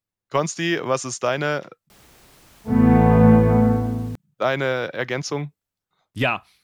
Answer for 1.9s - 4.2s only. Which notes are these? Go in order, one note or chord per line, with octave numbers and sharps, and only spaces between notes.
A1 A3 B3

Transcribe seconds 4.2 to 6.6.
deine Ergänzung? Ja,